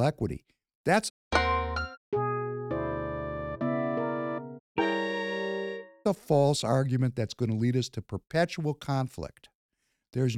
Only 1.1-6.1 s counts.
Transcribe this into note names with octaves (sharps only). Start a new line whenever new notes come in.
D#2 C4 A#4 F#5 C6
F6
B2 G#4
D2 E4 C5 D5
C#3 B3 E4 D5 E5
A#4
G3 E4 G#4 A#4 C#5 G5 A#5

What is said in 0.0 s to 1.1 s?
equity. That's